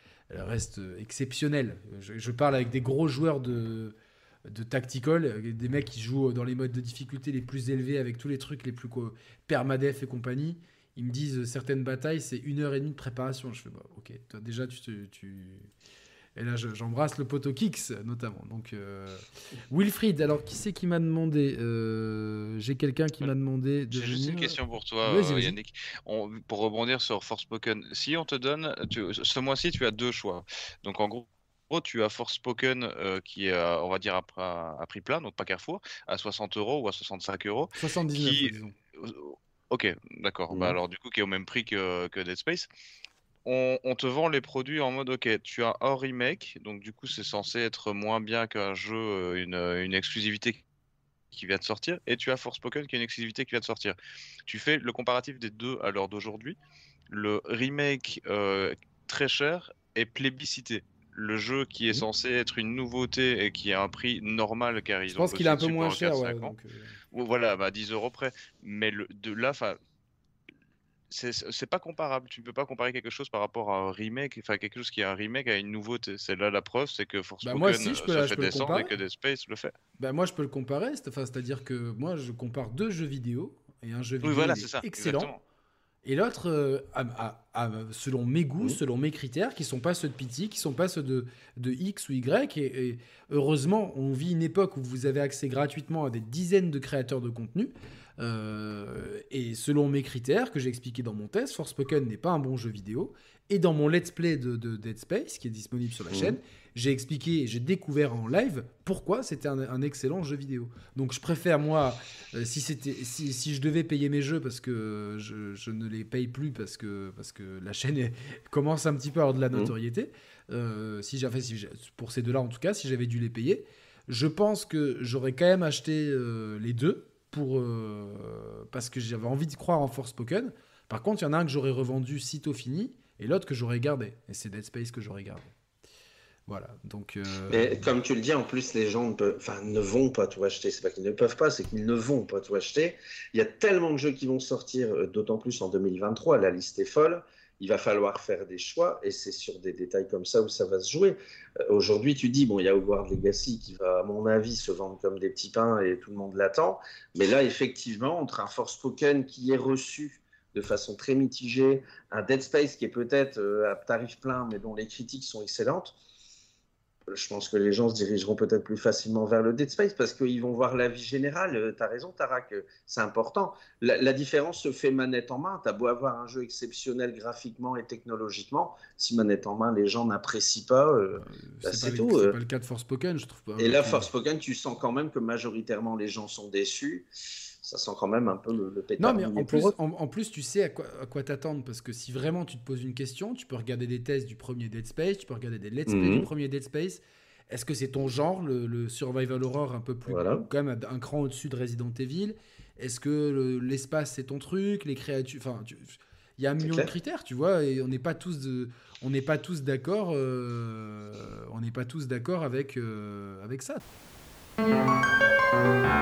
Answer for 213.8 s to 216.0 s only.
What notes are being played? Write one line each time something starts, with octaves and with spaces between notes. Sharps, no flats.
A3
C3
C#6
G6
C#5
C6
B2
G4
D2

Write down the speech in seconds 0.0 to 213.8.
reste exceptionnel. Je, je parle avec des gros joueurs de, de tactical, euh, des mecs qui jouent dans les modes de difficulté les plus élevés avec tous les trucs les plus co- permadef et compagnie. Ils me disent certaines batailles, c'est une heure et demie de préparation. Je fais, bah, ok, toi déjà, tu, te- tu... Et là, je- j'embrasse le poteau Kix, notamment. Donc, euh, Wilfried, alors qui c'est qui m'a demandé euh, J'ai quelqu'un qui m'a demandé de J'ai juste une question pour toi, euh. Yannick. On- pour rebondir sur Forspoken, si on te donne, tu- ce mois-ci, tu as deux choix. Donc en gros, tu as Forspoken euh, qui est, on va dire, à, à prix plat, donc pas Carrefour, à 60 euros ou à 65 euros. 79, qui- disons. Ok, d'accord. Bah alors du coup, qui est au même prix que, que Dead Space. On, on te vend les produits en mode ok, tu as un remake, donc du coup c'est censé être moins bien qu'un jeu, euh, une, une exclusivité qui vient de sortir, et tu as Forspoken qui est une exclusivité qui vient de sortir. Tu fais le comparatif des deux à l'heure d'aujourd'hui. Le remake euh, très cher est plébiscité. Le jeu qui est Mhm. censé être une nouveauté et qui a un prix normal car ils Je ont pense qu'il est un peu moins cher. 4-5 Ouais, donc, euh, Voilà, bah 10 euros près. Mais le, de là, c'est pas comparable. Tu ne peux pas comparer quelque chose par rapport à un remake, enfin quelque chose qui est un remake à une nouveauté. C'est là la preuve, c'est que Forspoken moi aussi, je peux se fait je peux le descendre et que Dead Space le fait. Bah, moi, je peux le comparer. C'est-à-dire que moi, je compare deux jeux vidéo. Et un jeu vidéo Oui, voilà, il est ça. excellent. exactement. Et l'autre, euh, à- à- à- selon mes goûts, selon mes critères, qui sont pas ceux de Pity, qui sont pas ceux de, de X ou Y. Et, et heureusement, on vit une époque où vous avez accès gratuitement à des dizaines de créateurs de contenu. Euh, et selon mes critères que j'ai expliqué dans mon test, Forspoken n'est pas un bon jeu vidéo. Et dans mon let's play de, de Dead Space, qui est disponible sur la Mhm. chaîne, j'ai expliqué, et j'ai découvert en live pourquoi c'était un, un excellent jeu vidéo. Donc je préfère moi, euh, si c'était, si, si je devais payer mes jeux parce que je, je ne les paye plus parce que parce que la chaîne est- commence un petit peu à avoir de la Mhm. notoriété. euh, si j'avais, si pour ces deux-là en tout cas, si j'avais dû les payer, je pense que j'aurais quand même acheté les deux euh, parce que j'avais envie de croire en Forspoken. Par contre, il y en a un que j'aurais revendu sitôt fini et l'autre que j'aurais gardé. Et c'est Dead Space que j'aurais gardé. Voilà, donc. euh, Mais comme tu le dis, en plus, les gens ne, peuvent, ne vont pas tout acheter. C'est pas qu'ils ne peuvent pas, c'est qu'ils ne vont pas tout acheter. Il y a tellement de jeux qui vont sortir, euh, d'autant plus en 2023. La liste est folle. Il va falloir faire des choix et c'est sur des détails comme ça où ça va se jouer. Euh, Aujourd'hui, tu dis, bon, il y a Hogwarts Legacy qui va, à mon avis, se vendre comme des petits pains et tout le monde l'attend. Mais là, effectivement, entre un Forspoken qui est reçu de façon très mitigée, un Dead Space qui est peut-être euh, à tarif plein mais dont les critiques sont excellentes, je pense que les gens se dirigeront peut-être plus facilement vers le Dead Space parce qu'ils vont voir la vie générale. Tu as raison, Tarak, euh, c'est important. La, la différence se fait manette en main. Tu as beau avoir un jeu exceptionnel graphiquement et technologiquement, si manette en main les gens n'apprécient pas. euh, bah, c'est tout, c'est euh. pas le cas de Forspoken, je trouve pas. Et là, euh, Forspoken, tu sens quand même que majoritairement les gens sont déçus. Ça sent quand même un peu le, le pétard. Non, mais en plus, en, en plus, tu sais à quoi, à quoi t'attendre parce que si vraiment tu te poses une question, tu peux regarder des tests du premier Dead Space, tu peux regarder des let's play Mhm. du premier Dead Space. est-ce que c'est ton genre, le, le survival horror un peu plus, Voilà. quand même un cran au-dessus de Resident Evil? Est-ce que le- l'espace c'est ton truc, les créatures, enfin, il y a un million de critères, tu vois, et on n'est pas tous, de- on n'est pas tous d'accord, euh, on n'est pas tous d'accord avec euh, avec ça,